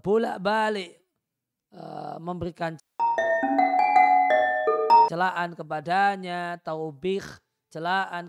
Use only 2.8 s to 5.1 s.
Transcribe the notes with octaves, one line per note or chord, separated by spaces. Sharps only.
A#5
E5
C#4
F#5
G#5
F#5
D#5
A4
A#5